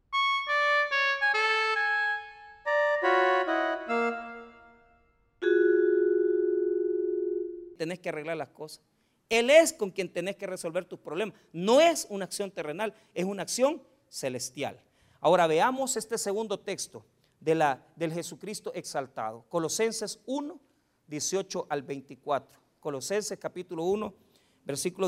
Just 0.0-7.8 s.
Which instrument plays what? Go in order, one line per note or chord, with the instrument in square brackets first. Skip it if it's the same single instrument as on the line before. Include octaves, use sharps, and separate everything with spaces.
[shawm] C#6
D5
C#5
G#5
A4
G#5
[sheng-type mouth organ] D5 A#5
F4 F#4 C#5 B5
E4 D#5 F#5
A#3 F5 E6
[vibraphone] F4 F#4 G#4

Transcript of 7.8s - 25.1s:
tenés que arreglar las cosas. Él es con quien tenés que resolver tus problemas. No es una acción terrenal, es una acción celestial. Ahora veamos este segundo texto de la, del Jesucristo exaltado. Colosenses 1, 18 al 24. Colosenses capítulo 1, versículo